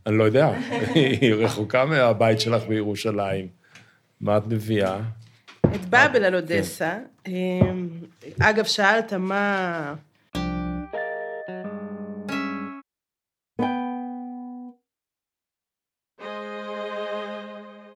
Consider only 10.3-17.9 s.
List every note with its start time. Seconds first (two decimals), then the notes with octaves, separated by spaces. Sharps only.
10.35 C2 F3 D4 G4
10.93 G#4 A#4 D#5 F5 A6
11.48 F#3
11.64 G2 G#3
12.29 C#4 E5
13.59 B3 B4 G5
16.19 G#3 C5 D#5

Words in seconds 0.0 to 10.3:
אני לא יודע, היא רחוקה מהבית שלך בירושלים. מה את מביאה? את באבל על אודסה. אמ, אגב, שאלת מה...